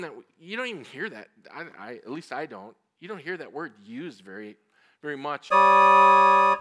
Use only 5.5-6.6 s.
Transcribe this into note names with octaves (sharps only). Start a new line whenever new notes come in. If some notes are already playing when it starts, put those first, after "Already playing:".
G3 C#5 D5 D#6